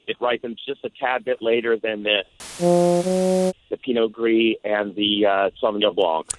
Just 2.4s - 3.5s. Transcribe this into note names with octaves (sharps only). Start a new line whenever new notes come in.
F3
F#3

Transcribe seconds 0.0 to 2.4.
It ripens just a tad bit later than the,